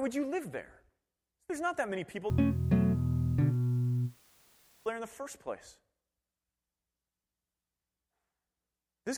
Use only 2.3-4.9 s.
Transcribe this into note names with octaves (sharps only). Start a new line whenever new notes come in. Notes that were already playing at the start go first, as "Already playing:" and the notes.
Already playing: E2 B2
A3 C#4
E2 B2 F#3 A3
B2 D3